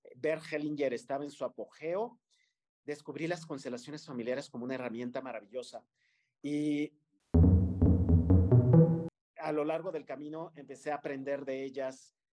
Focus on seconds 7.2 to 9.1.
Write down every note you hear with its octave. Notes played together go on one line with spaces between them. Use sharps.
E2
F#2
E2
F#2
E2
F#2
B2
E3